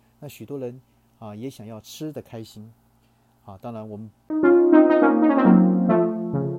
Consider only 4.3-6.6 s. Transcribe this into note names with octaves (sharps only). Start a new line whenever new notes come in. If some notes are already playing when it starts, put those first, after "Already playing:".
Already playing: D#4
C#4 F4
C4 D#4
D#4
A#3 C#4
D#4
C#4
C4
F#3 A#3
F3 A3
C#3